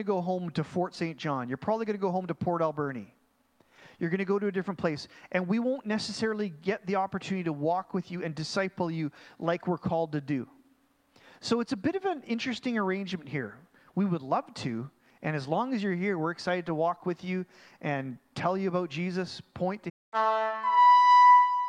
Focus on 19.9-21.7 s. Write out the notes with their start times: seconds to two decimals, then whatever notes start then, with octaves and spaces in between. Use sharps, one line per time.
20.14 A3
20.65 B5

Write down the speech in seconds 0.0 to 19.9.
to go home to Fort St. John. You're probably going to go home to Port Alberni. You're going to go to a different place. And we won't necessarily get the opportunity to walk with you and disciple you like we're called to do. So it's a bit of an interesting arrangement here. We would love to. And as long as you're here, we're excited to walk with you and tell you about Jesus, point to